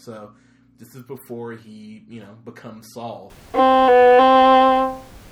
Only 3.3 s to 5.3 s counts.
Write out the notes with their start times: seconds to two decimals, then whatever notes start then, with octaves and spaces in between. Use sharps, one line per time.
3.55 C4
3.88 B3
4.19 C4